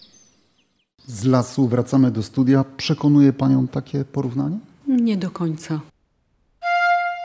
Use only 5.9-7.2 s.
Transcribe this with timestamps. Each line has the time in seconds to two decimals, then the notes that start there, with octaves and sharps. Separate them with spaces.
6.63 F5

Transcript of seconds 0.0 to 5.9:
Z lasu wracamy do studia. Przekonuje Panią takie porównanie? Nie do końca.